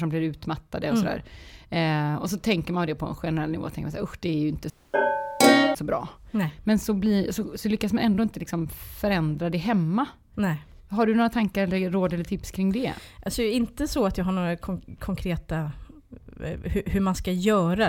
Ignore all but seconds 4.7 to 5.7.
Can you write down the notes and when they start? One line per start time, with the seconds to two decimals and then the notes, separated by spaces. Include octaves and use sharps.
4.94 C#5 D5 A5
5.40 C#4 D#4 G5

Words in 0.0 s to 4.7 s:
som blir utmattade och mm. sådär. Eh, och så tänker man det på en generell nivå, tänker man så här, usch det är ju inte